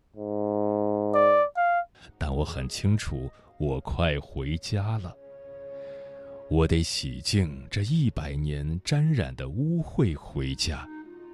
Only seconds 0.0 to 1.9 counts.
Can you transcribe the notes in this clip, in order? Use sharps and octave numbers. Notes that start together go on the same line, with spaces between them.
G#2
D5
F5